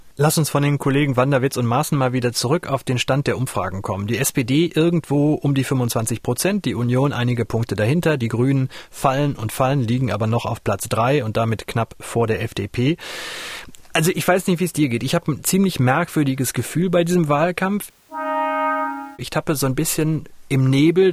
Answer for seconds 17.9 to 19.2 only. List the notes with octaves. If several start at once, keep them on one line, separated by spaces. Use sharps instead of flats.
C#4 D#4